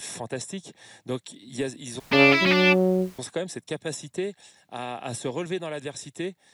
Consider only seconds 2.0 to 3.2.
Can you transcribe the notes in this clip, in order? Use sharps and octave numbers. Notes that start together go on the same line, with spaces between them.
C#3 D4
E4
F#3 C#4
D4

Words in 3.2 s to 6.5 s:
ont quand même cette capacité à, à se relever dans l'adversité,